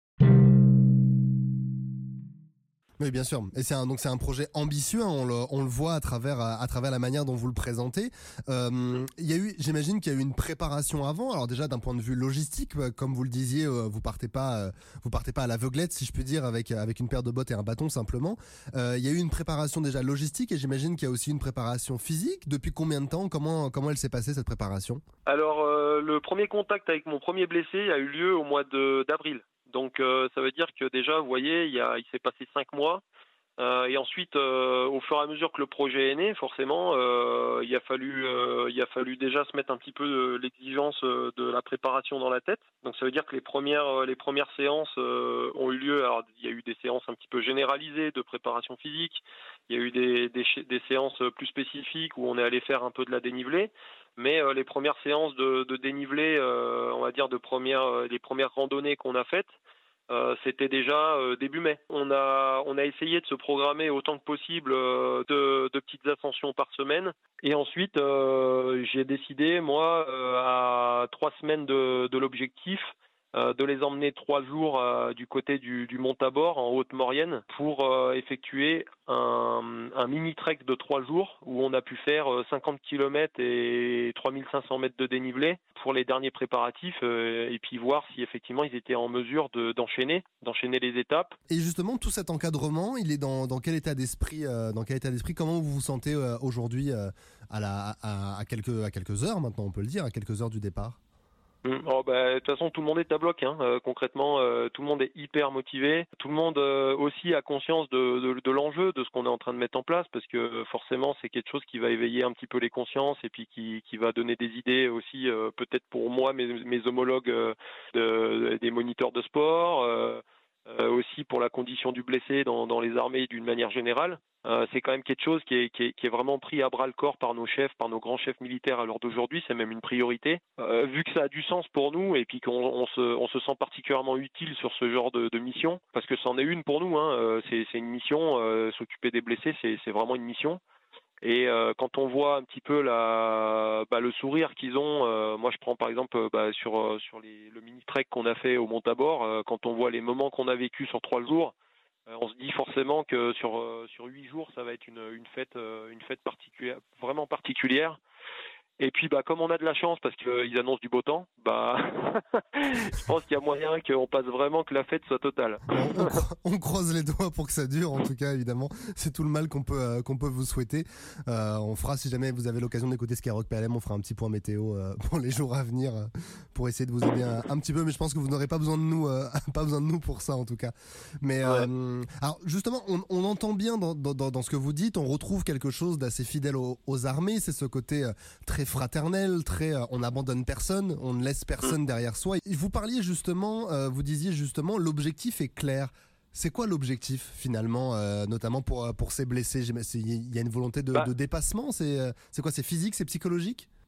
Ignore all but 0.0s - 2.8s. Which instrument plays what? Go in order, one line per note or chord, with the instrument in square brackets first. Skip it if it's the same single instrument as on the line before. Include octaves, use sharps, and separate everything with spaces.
[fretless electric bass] C3 D#3 G3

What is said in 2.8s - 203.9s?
Oui, bien sûr. Et c'est un, donc c'est un projet ambitieux. Hein, on, le, on, le, voit à travers à, travers la manière dont vous le présentez. Euh, il y a eu, j'imagine qu'il y a eu une préparation avant. Alors déjà d'un point de vue logistique, euh, comme vous le disiez, euh, vous partez pas, euh, vous partez pas à l'aveuglette, si je puis dire, avec avec une paire de bottes et un bâton simplement. Euh, il y a eu une préparation déjà logistique et j'imagine qu'il y a aussi une préparation physique. Depuis combien de temps? Comment comment elle s'est passée cette préparation? Alors le premier contact avec mon premier blessé a eu lieu au mois de d'avril. Donc euh, ça veut dire que déjà, vous voyez, il, y a, il s'est passé cinq mois. Euh, et ensuite, euh, au fur et à mesure que le projet est né, forcément, euh, il a fallu, il a fallu déjà se mettre un petit peu l'exigence de la préparation dans la tête. Donc, ça veut dire que les premières, les premières séances ont eu lieu. Alors, il y a eu des séances un petit peu généralisées de préparation physique. Il y a eu des, des, des séances plus spécifiques où on est allé faire un peu de la dénivelée. Mais les premières séances de, de dénivelé, on va dire de première, les premières randonnées qu'on a faites, euh, c'était déjà euh, début mai. On a on a essayé de se programmer autant que possible euh, de, de, petites ascensions par semaine. Et ensuite, j'ai décidé moi à trois semaines de, de l'objectif euh, de les emmener trois jours euh, du côté du, Mont Tabor en Haute-Maurienne pour euh, effectuer un, mini trek de trois jours où on a pu faire 50 km et 3500 mètres de dénivelé pour les derniers préparatifs et puis voir si effectivement ils étaient en mesure d'enchaîner, d'enchaîner les étapes. Et justement, tout cet encadrement, il est dans, quel état d'esprit, dans quel état d'esprit? Comment vous vous sentez aujourd'hui à, quelques, heures maintenant, on peut le dire, à quelques heures du départ? Oh, bah, de toute façon, tout le monde est à bloc. Hein. Euh, concrètement, euh, tout le monde est hyper motivé. Tout le monde euh, aussi a conscience de, l'enjeu, de ce qu'on est en train de mettre en place, parce que forcément, c'est quelque chose qui va éveiller un petit peu les consciences et puis qui, qui va donner des idées aussi, peut-être pour moi, mes, mes homologues de, des moniteurs de sport. Aussi pour la condition du blessé dans, les armées d'une manière générale. Euh, c'est quand même quelque chose qui est, vraiment pris à bras le corps par nos chefs, par nos grands chefs militaires à l'heure d'aujourd'hui. C'est même une priorité. Euh, vu que ça a du sens pour nous et puis qu'on on se, on se sent particulièrement utile sur ce genre de, mission, parce que c'en est une pour nous. Hein, euh, c'est, une mission. Euh, s'occuper des blessés, c'est vraiment une mission. Et euh, quand on voit un petit peu la, bah, le sourire qu'ils ont, moi je prends par exemple bah, sur sur les, le mini trek qu'on a fait au Mont Tabor, quand on voit les moments qu'on a vécu sur trois jours, euh, on se dit forcément que sur euh, sur huit jours, ça va être une, une fête euh, une fête particulière, vraiment particulière. Et puis, bah, comme on a de la chance parce qu'ils annoncent du beau temps, bah, je pense qu'il y a moyen qu'on passe vraiment que la fête soit totale. on, croise les doigts pour que ça dure. En tout cas, évidemment, c'est tout le mal qu'on peut euh, qu'on peut vous souhaiter. Euh, on fera, si jamais vous avez l'occasion d'écouter Skyrock PLM, on fera un petit point météo euh, pour les jours à venir pour essayer de vous aider un, petit peu. Mais je pense que vous n'aurez pas besoin de nous, pas besoin de nous pour ça, en tout cas. Mais alors, justement, on, on entend bien dans, dans, dans, ce que vous dites, on retrouve quelque chose d'assez fidèle aux, aux armées. C'est ce côté très fraternel, très euh, on abandonne personne, on ne laisse personne derrière soi. Vous parliez justement, euh, vous disiez justement, l'objectif est clair. C'est quoi l'objectif finalement, euh, notamment pour pour ces blessés? Il y a une volonté de, bah. de dépassement. C'est c'est quoi? C'est physique, c'est psychologique?